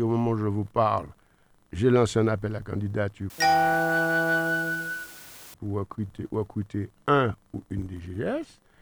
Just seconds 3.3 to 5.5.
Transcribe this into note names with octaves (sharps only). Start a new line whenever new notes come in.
E3 G5 F#6 A#6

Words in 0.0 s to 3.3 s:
au moment où je vous parle, j'ai lancé un appel à candidature